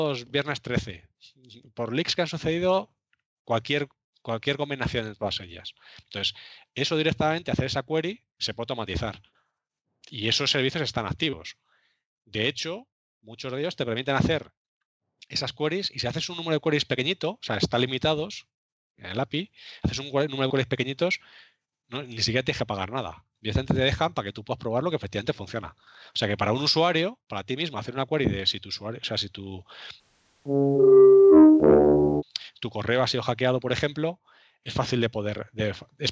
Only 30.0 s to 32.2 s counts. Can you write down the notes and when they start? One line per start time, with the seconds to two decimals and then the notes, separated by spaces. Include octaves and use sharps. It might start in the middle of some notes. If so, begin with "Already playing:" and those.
30.47 C#3
30.78 G4
31.31 D#4
31.61 D2